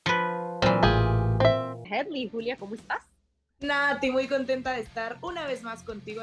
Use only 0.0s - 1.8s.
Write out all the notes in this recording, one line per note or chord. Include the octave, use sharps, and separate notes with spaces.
F3 B4
A#2 E3 F#3 C4
A1 F4 G4 G#4
C4 E5